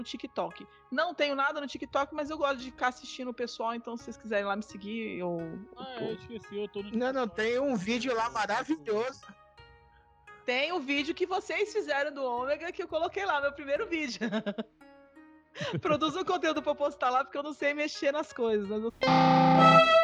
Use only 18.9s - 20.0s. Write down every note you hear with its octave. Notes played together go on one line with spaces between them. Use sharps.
E3 C4 C5
E5